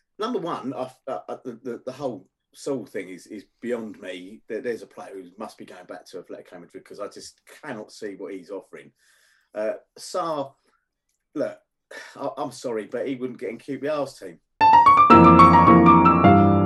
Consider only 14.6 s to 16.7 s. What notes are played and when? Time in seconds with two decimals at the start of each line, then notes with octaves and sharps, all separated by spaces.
14.61 A5
14.73 A#5
14.86 C#6
14.97 D6
15.10 F2 E3 A#3 E6
15.24 D6
15.39 C#6
15.53 A#5
15.67 F2 E3 A#3 C#6
15.86 D6
16.05 E6
16.24 G2 E3 G3 F5